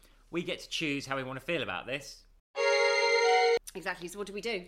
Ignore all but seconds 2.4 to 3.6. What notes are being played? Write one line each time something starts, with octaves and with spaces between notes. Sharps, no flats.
G#4 A#4 C#5 C7
F#5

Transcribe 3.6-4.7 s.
Exactly. So what do we do?